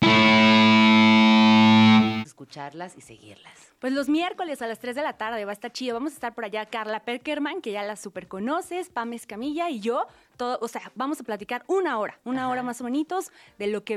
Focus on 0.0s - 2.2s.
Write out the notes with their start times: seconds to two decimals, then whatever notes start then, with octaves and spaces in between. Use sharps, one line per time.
0.03 A3 E4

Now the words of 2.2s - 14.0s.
escucharlas y seguirlas? Pues los miércoles a las 3 de la tarde va a estar chido. Vamos a estar por allá Carla Perkerman, que ya la super conoces, Pam Escamilla y yo. Todo, o sea, vamos a platicar una hora, una hora más menos de lo que